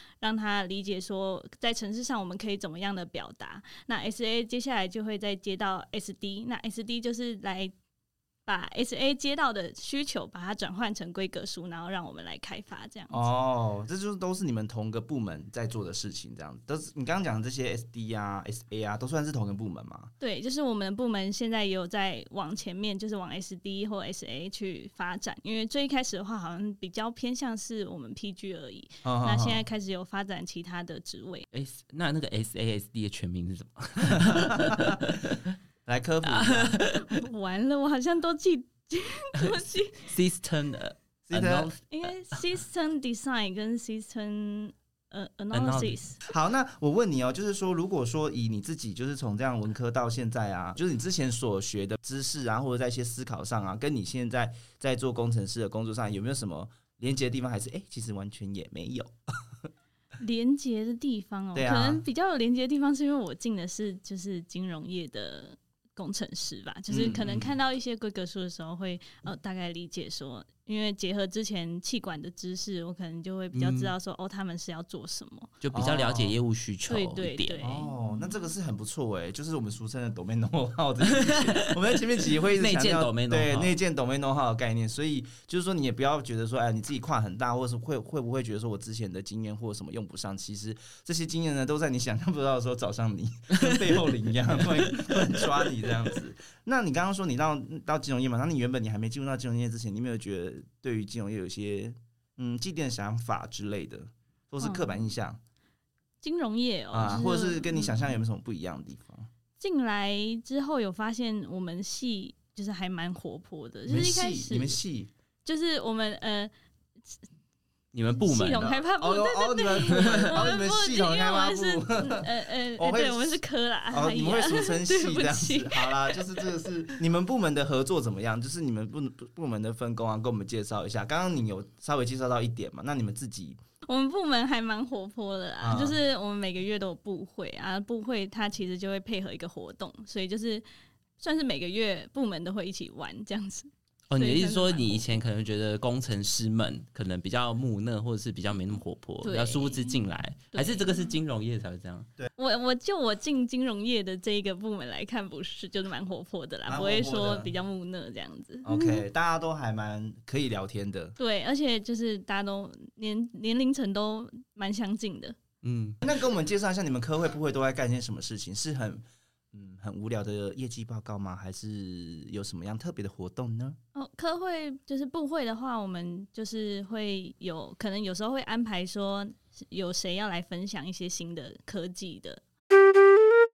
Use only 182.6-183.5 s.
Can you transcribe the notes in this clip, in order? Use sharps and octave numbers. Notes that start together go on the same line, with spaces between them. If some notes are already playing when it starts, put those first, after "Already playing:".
G4
G4
A4
A#4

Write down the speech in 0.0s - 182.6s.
让他理解说，在城市上我们可以怎么样的表达。那 SA 接下来就会再接到 SD，那 SD 就是来 把 SA 接到的需求，把它转换成规格书，然后让我们来开发这样子。哦，这就是都是你们同个部门在做的事情，这样子都是你刚刚讲的这些 SD 啊、SA 啊，都算是同个部门吗？对，就是我们的部门现在也有在往前面，就是往 SD 或 SA 去发展。因为最一开始的话，好像比较偏向是我们 PG 而已。那那现在开始有发展其他的职位。S 那那个 SASD 的全名是什么 来科普一下完了，我好像都记都记？System 的 System- 应该 System Design 跟 System 呃 Analysis。好，那我问你哦，就是说，如果说以你自己就是从这样文科到现在啊，就是你之前所学的知识啊，或者在一些思考上啊，跟你现在在做工程师的工作上有没有什么连接的地方？还是哎、诶其实完全也没有？连接的地方哦，对啊可能比较有连接的地方是因为我进的是就是金融业的工程师吧，就是可能看到一些规格书的时候会呃大概理解说因为结合之前气管的知识，我可能就会比较知道说，哦，他们是要做什么。就比较了解业务需求对对一点。对，哦，那这个是很不错哎，就是我们俗称的 domain know how 这件事情。我们在前面几集会一直内建 domain know 对 how 内建 domain know how 的概念，所以就是说你也不要觉得说，哎，你自己跨很大，或者是会会不会觉得说我之前的经验或者什么用不上？其实这些经验呢，都在你想象不到的时候找上你，跟背后领一样，会会抓你这样子。那你刚刚说你到到金融业嘛，那你原本你还没进入到金融业之前，你有没有觉得对于金融业有一些嗯既定的想法之类的，或是刻板印象、金融业哦，啊，或者是跟你嗯想象有没有什么不一样的地方？进来之后有发现我们系就是还蛮活泼的，就是一开始，你们系？就是我们呃你们部门系统的开发部，哦对哦，你们，我们系统开发我们是部。呃呃 对，我们是科啦，哦，哎你们会呀俗称系这样子，好啦，就是这个是你们部门的合作怎么样？就是你们部部部门的分工啊，跟我们介绍一下。刚刚你有稍微介绍到一点嘛？那你们自己我们部门还蛮活泼的啦，啊就是我们每个月都有部会啊，部会它其实就会配合一个活动，所以就是算是每个月部门都会一起玩这样子。哦，你的意思说你以前可能觉得工程师们可能比较木讷，或者是比较没那么活泼，对比较殊不知进来，还是这个是金融业才会这样？对我我就我进金融业的这一个部门来看，不是就是蛮活泼的啦，蛮不会活泼的说比较木讷这样子。OK，大家都还蛮可以聊天的。对，而且就是大家都年年龄层都蛮相近的。嗯，那跟我们介绍一下，你们科会不会都在干些什么事情？是很嗯很无聊的业绩报告吗？还是有什么样特别的活动呢？哦，科会就是部会的话，我们就是会有可能有时候会安排说有谁要来分享一些新的科技的，